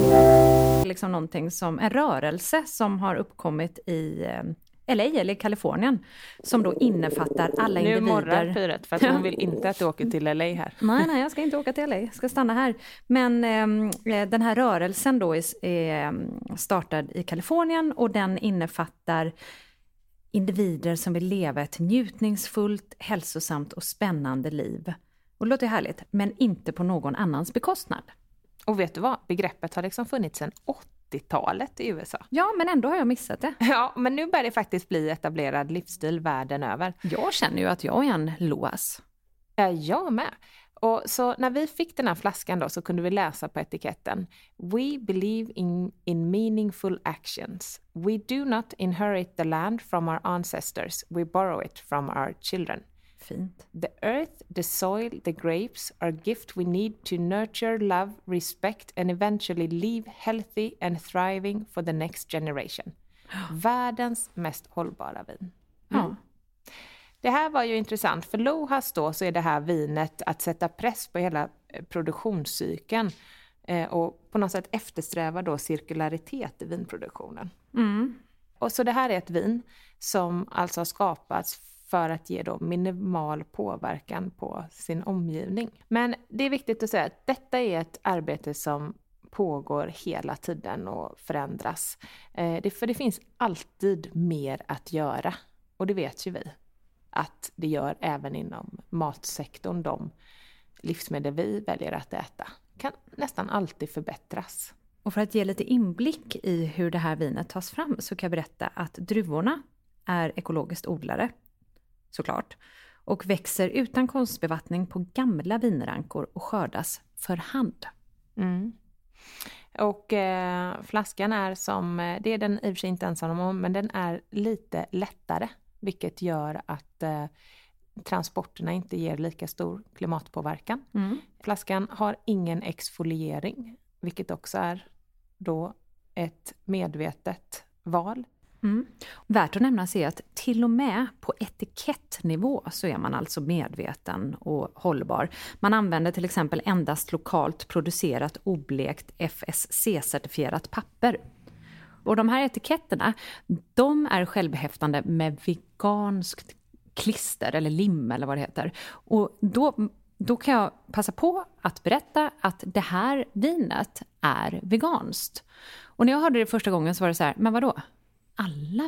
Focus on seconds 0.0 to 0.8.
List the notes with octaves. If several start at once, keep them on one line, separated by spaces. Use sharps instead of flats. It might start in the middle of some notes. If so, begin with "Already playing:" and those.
Already playing: C2 C3 G3 C4 E4
E5 G5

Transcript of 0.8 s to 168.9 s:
liksom någonting som, en rörelse som har uppkommit i eh, LA eller Kalifornien som då innefattar alla nu individer. Nu morrar Pyret för att hon vill inte att du åker till LA här. Nej, nej, jag ska inte åka till LA, jag ska stanna här. Men ehm, eh, den här rörelsen då är, är ehm, startad i Kalifornien och den innefattar individer som vill leva ett njutningsfullt, hälsosamt och spännande liv. Och det låter härligt, men inte på någon annans bekostnad. Och vet du vad? Begreppet har liksom funnits sedan 80-talet i USA. Ja, men ändå har jag missat det. Ja, men nu börjar det faktiskt bli etablerad livsstil världen över. Jag känner ju att jag är en LOAS. Jag med. Och så när vi fick den här flaskan då så kunde vi läsa på etiketten We believe in, in meaningful actions. We do not inherit the land from our ancestors, we borrow it from our children. Fint. The earth, the soil, the grapes are gift we need to nurture, love, respect and eventually leave healthy and thriving for the next generation. Världens mest hållbara vin. Mm. Ja. Det här var ju intressant, för Lohas då så är det här vinet att sätta press på hela eh, produktionscykeln eh, och på något sätt eftersträva då cirkularitet i vinproduktionen. Mm. Och så det här är ett vin som alltså har skapats för att ge då minimal påverkan på sin omgivning. Men det är viktigt att säga att detta är ett arbete som pågår hela tiden och förändras. Eh, det, för det finns alltid mer att göra och det vet ju vi att det gör även inom matsektorn. De livsmedel vi väljer att äta kan nästan alltid förbättras. Och för att ge lite inblick i hur det här vinet tas fram så kan jag berätta att druvorna är ekologiskt odlade såklart, och växer utan konstbevattning på gamla vinrankor och skördas för hand. Mm. Och eh, flaskan är som, eh, det är den i och för sig inte ensam om, men den är lite lättare, vilket gör att eh, transporterna inte ger lika stor klimatpåverkan. Mm. Flaskan har ingen exfoliering, vilket också är då ett medvetet val. Mm. Värt att nämna är att till och med på etikettnivå så är man alltså medveten och hållbar. Man använder till exempel endast lokalt producerat oblekt FSC-certifierat papper. Och de här etiketterna, de är självhäftande med veganskt klister eller lim eller vad det heter. Och då, då kan jag passa på att berätta att det här vinet är veganskt. Och när jag hörde det första gången så var det så här, men vadå? Alla